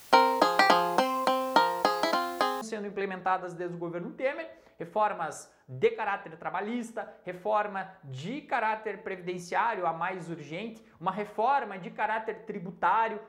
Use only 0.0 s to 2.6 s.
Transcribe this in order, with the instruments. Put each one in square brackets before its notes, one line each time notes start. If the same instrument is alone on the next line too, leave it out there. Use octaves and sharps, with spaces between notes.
[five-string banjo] C4 A#4
F3 G#4
G4
F3 G#4
C4 C5
C4
F3 A#4
F3 G#4
E4
C4 F4
C4 G#4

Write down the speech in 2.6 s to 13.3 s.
sendo implementadas desde o governo Temer, reformas de caráter trabalhista, reforma de caráter previdenciário, a mais urgente, uma reforma de caráter tributário,